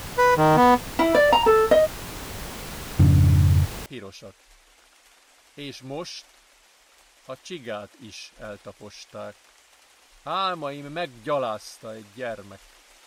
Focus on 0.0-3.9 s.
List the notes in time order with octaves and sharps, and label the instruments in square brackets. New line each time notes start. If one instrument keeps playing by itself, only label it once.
[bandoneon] B4
D#3
B3
[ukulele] E4
D5
A#5
A4
D#5
[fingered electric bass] F2 G#2 C#3 D4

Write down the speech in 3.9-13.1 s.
pirosat. És most a csigát is eltaposták. Álmaim meggyalázta egy gyermek.